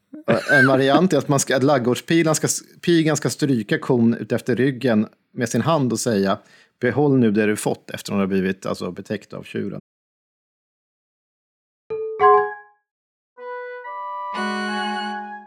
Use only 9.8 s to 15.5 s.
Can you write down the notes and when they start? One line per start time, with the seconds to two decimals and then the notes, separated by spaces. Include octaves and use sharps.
11.90 A4
12.20 G#4 F#5 C6 G#6
12.34 G#5 G#6
13.38 B4
13.84 D5 B5
14.32 G#3 F#4 F#6
14.69 G#5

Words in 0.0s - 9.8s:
Och En variant är att, man ska, att laggårdspigan ska, pigan ska stryka kon utefter ryggen med sin hand och säga behåll nu det du fått efter hon har blivit alltså, betäckt av tjuren.